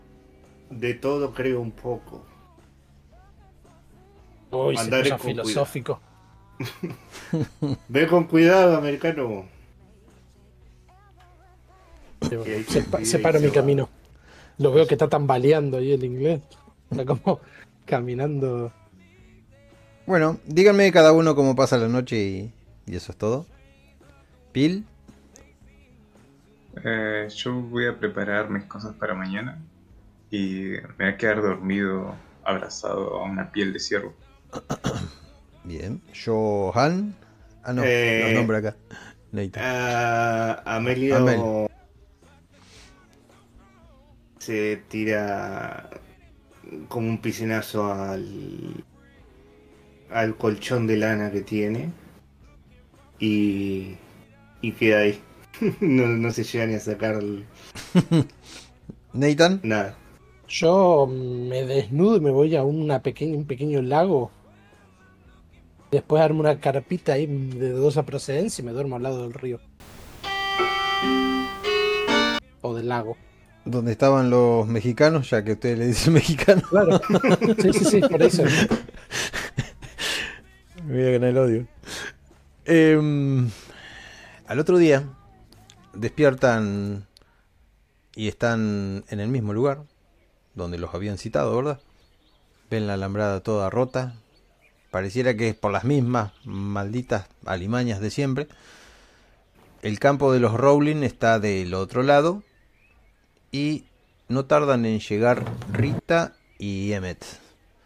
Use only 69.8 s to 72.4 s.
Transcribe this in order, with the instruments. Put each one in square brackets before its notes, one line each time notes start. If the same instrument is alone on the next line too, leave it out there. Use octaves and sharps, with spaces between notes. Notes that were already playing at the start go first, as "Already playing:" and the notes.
[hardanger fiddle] G4
[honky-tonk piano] F#4 E6 C#7
[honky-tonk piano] G3 [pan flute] C4
[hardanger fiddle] F#4 [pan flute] G#4
[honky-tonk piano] A#3 D4 [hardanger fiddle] D5 F#5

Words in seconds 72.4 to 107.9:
o del lago. Donde estaban los mexicanos, ya que usted le dice mexicano. Claro. Sí, sí, sí, por eso. Me voy a ganar el odio. Em, al otro día, despiertan y están en el mismo lugar donde los habían citado, ¿verdad? Ven la alambrada toda rota. Pareciera que es por las mismas malditas alimañas de siempre. El campo de los Rowling está del otro lado. Y no tardan en llegar Rita y Emmet.